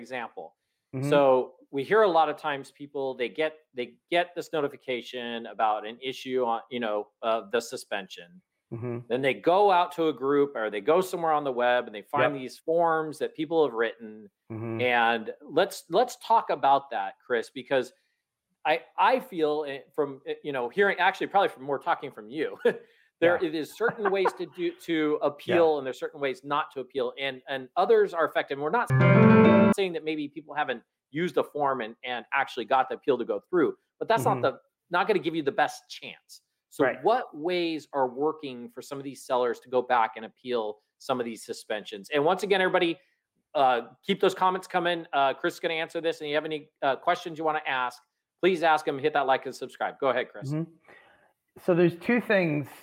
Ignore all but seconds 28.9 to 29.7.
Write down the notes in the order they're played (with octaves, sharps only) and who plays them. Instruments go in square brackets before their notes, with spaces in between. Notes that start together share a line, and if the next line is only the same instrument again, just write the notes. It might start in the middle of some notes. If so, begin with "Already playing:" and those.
Already playing: [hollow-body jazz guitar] C3
[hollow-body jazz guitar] F3 [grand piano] G3
[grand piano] A3
[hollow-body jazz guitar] A2
[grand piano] A3
[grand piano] G3 [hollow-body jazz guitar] E4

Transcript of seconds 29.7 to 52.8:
saying that maybe people haven't used the form and, and actually got the appeal to go through. But that's mm-hmm. not the not going to give you the best chance. So right. what ways are working for some of these sellers to go back and appeal some of these suspensions? And once again, everybody, uh, keep those comments coming. Uh, Chris is going to answer this. And you have any uh, questions you want to ask, please ask them. Hit that like and subscribe. Go ahead, Chris. Mm-hmm. So there's two things.